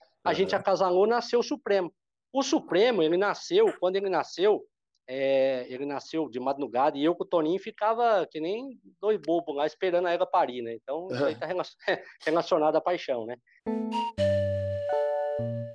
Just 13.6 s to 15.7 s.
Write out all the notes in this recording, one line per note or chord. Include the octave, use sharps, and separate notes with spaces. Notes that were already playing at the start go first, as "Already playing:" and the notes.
A3 B3 A4
A#5
G2 D5
A4 F#5
A#2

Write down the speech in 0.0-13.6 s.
A uhum. gente acasalou, nasceu o Supremo. O Supremo, ele nasceu, quando ele nasceu, é, ele nasceu de madrugada e eu com o Toninho ficava que nem dois bobos lá esperando a égua parir, né? Então, isso aí tá relacionado à paixão, né?